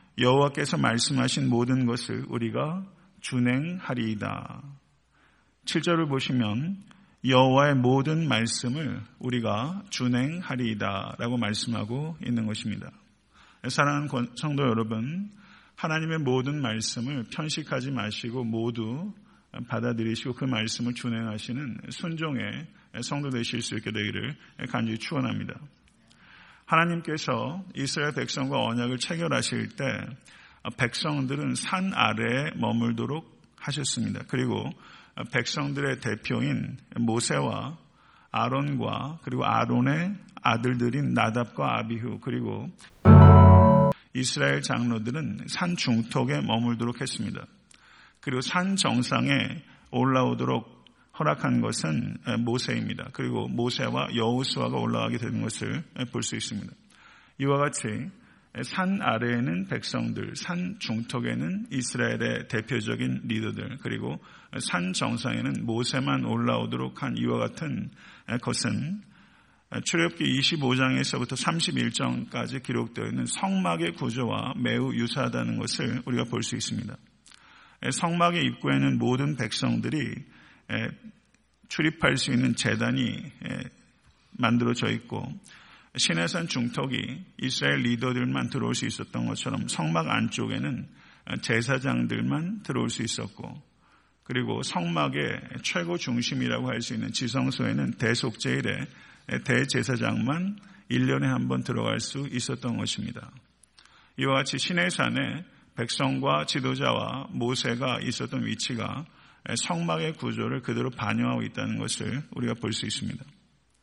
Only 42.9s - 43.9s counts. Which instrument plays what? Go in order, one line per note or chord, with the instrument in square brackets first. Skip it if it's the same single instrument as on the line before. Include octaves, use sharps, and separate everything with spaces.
[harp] F#2 D3 A3
B5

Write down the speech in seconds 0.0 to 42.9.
여호와께서 말씀하신 모든 것을 우리가 준행하리이다. 7절을 보시면 여호와의 모든 말씀을 우리가 준행하리이다라고 말씀하고 있는 것입니다. 사랑하는 성도 여러분, 하나님의 모든 말씀을 편식하지 마시고 모두 받아들이시고 그 말씀을 준행하시는 순종의 성도 되실 수 있게 되기를 간절히 축원합니다. 하나님께서 이스라엘 백성과 언약을 체결하실 때 백성들은 산 아래에 머물도록 하셨습니다. 그리고 백성들의 대표인 모세와 아론과 그리고 아론의 아들들인 나답과 아비후 그리고